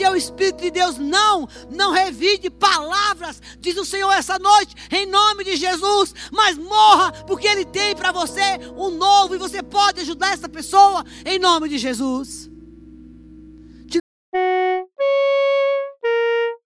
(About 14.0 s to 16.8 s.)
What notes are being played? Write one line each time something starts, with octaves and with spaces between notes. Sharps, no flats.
F#4
C#5
A#4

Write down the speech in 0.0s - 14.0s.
é o Espírito de Deus. Não, não revide palavras, diz o Senhor essa noite, em nome de Jesus. Mas morra, porque Ele tem para você um novo, e você pode ajudar essa pessoa, em nome de Jesus. Te